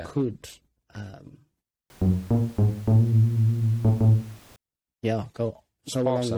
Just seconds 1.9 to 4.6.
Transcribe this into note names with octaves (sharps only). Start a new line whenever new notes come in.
F#2
A#2
G#2
A2
A#2
A2
A#2
A2
A#2
A2
A#2
A2
A2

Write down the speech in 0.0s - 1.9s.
could um,